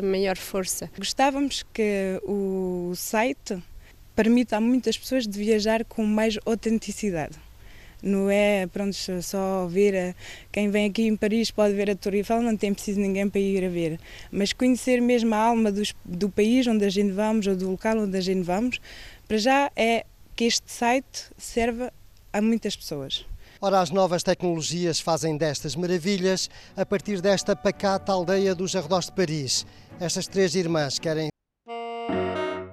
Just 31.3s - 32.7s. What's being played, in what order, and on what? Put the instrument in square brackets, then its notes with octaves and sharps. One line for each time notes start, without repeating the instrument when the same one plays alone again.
[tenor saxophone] A#3
[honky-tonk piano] F#2 F#3
[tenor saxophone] D#4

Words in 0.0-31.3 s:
a maior força. Gostávamos que o site permita a muitas pessoas de viajar com mais autenticidade não é pronto, só ver quem vem aqui em Paris pode ver a Torre Eiffel, não tem preciso ninguém para ir a ver, mas conhecer mesmo a alma dos, do país onde a gente vamos ou do local onde a gente vamos, para já é que este site serve a muitas pessoas. Ora, as novas tecnologias fazem destas maravilhas a partir desta pacata aldeia dos arredores de Paris. Estas três irmãs querem